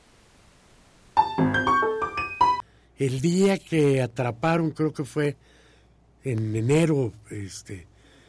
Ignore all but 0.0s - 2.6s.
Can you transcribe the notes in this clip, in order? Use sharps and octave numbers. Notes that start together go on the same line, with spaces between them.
A5
G#1
G6
C#6
A4
D6
D#7
B5